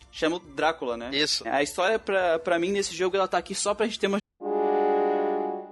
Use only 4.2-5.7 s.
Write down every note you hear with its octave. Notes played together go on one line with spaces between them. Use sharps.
G3 G#3 D4 F4 F#4 G#4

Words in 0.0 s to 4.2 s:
Chama o Drácula, né? Isso. A história, pra, pra mim, nesse jogo, ela tá aqui só pra gente ter uma